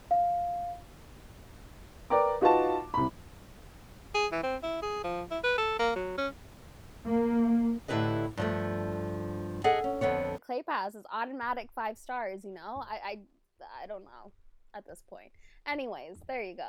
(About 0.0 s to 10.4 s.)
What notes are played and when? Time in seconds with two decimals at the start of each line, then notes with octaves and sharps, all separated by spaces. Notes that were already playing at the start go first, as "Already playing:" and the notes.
0.11 F5
2.10 A#4 B4 D5 G5 A#5 D6
2.41 D#4 F4 F#4 B4 F5 A5
2.94 C2 B5
4.15 G#4
4.32 E3
4.43 C4
4.63 E4
4.82 G#4
5.04 F3
5.31 E4
5.44 B4
5.58 A4
5.79 A#3
5.96 F#3
6.18 C#4
7.05 A#3
7.88 A2 D3 E4 G4 B4 D#5
8.37 G2 F3 A3
9.64 G#4 A4 D#5 F#5
9.84 C#4
10.01 F2 D3 B3 C#5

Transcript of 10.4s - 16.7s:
Kleypas is automatic five stars, you know? I, I, I don't know at this point. Anyways, there you go.